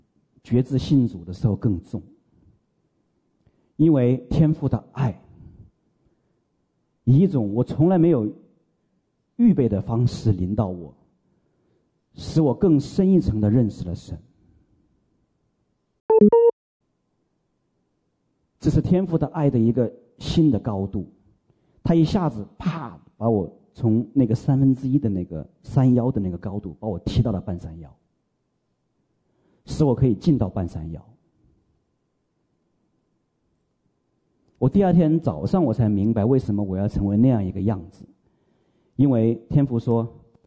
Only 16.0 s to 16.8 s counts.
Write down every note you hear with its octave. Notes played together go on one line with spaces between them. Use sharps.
A4
G#3
A#4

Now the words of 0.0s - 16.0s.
觉知信主的时候更重，因为天父的爱，以一种我从来没有预备的方式临到我，使我更深一层的认识了神。